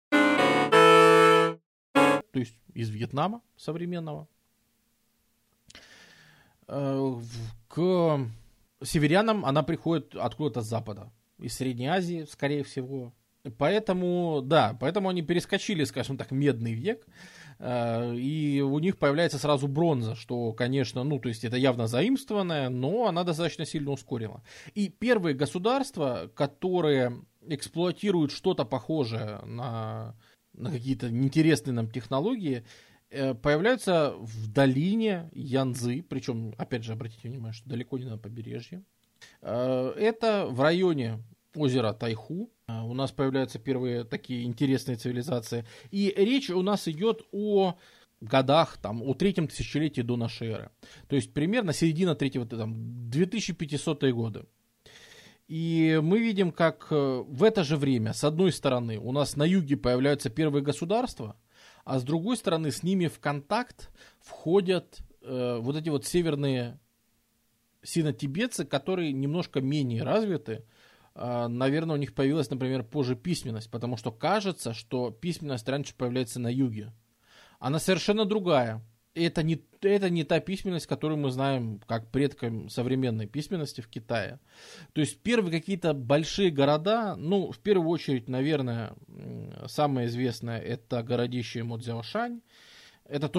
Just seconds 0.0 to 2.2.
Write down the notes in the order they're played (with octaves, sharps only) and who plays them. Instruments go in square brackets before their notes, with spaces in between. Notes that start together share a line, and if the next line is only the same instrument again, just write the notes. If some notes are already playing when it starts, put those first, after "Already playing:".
[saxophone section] G#2 C4 D4
A2 D3 F3 B3 C#4 F#4
E3 A4
G#2 D3 B3 C#4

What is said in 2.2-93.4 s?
то есть из Вьетнама современного. К северянам она приходит откуда-то с запада. Из Средней Азии, скорее всего. Поэтому, да, поэтому они перескочили, скажем так, медный век, э, и у них появляется сразу бронза, что, конечно, ну, то есть это явно заимствованная, но она достаточно сильно ускорила. И первые государства, которые эксплуатируют что-то похожее на, на какие-то интересные нам технологии, э, появляются в долине Янзы, причем, опять же, обратите внимание, что далеко не на побережье. Э, это в районе озера Тайху, а, у нас появляются первые такие интересные цивилизации. И речь у нас идет о годах, там, о третьем тысячелетии до нашей эры. То есть примерно середина третьего, там, 2500 годы. И мы видим, как э, в это же время, с одной стороны, у нас на юге появляются первые государства, а с другой стороны, с ними в контакт входят э, вот эти вот северные сино-тибетцы, которые немножко менее развиты, наверное, у них появилась, например, позже письменность, потому что кажется, что письменность раньше появляется на юге. Она совершенно другая. Это не, это не та письменность, которую мы знаем как предкам современной письменности в Китае. То есть первые какие-то большие города, ну, в первую очередь, наверное, самое известное это городище Модзяошань. Это то,